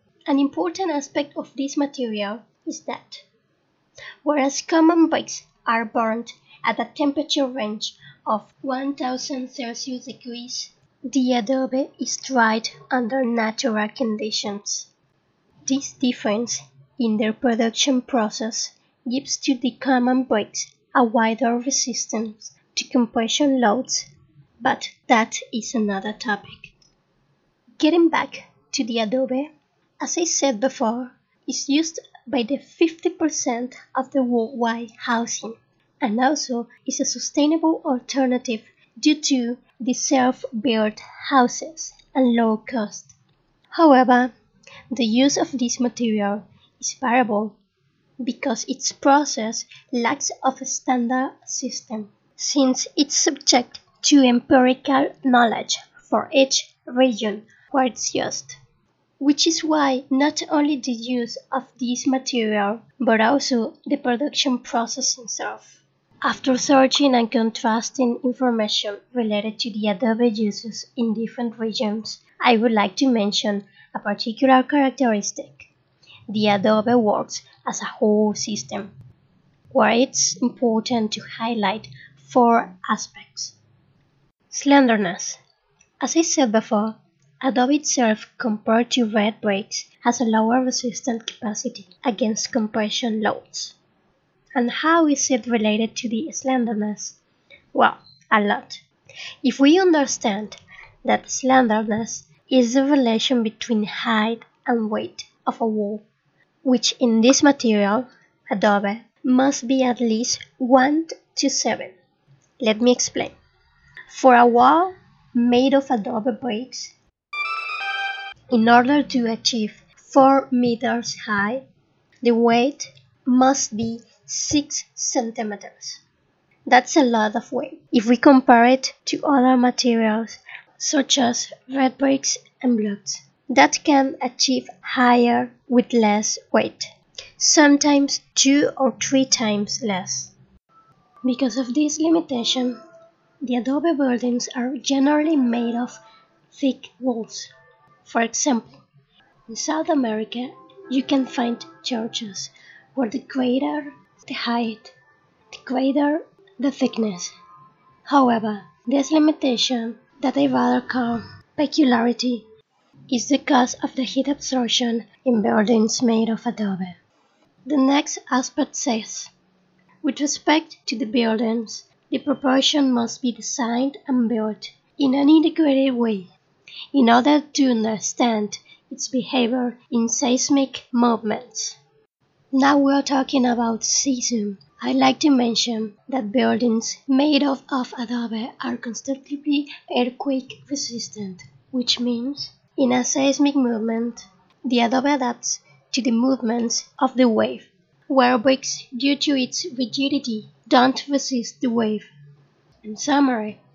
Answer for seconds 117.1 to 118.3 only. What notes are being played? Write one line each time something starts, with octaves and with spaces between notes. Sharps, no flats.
D6
E6
E6
D#6
G5